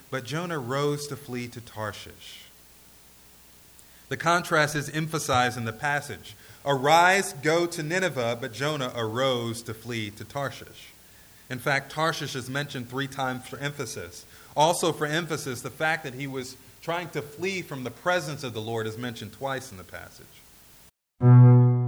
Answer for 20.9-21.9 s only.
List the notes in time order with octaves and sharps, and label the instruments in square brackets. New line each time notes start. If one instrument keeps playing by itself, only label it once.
[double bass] B2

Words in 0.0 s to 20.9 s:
But Jonah rose to flee to Tarshish. The contrast is emphasized in the passage. Arise, go to Nineveh, but Jonah arose to flee to Tarshish. In fact, Tarshish is mentioned three times for emphasis. Also, for emphasis, the fact that he was trying to flee from the presence of the Lord is mentioned twice in the passage.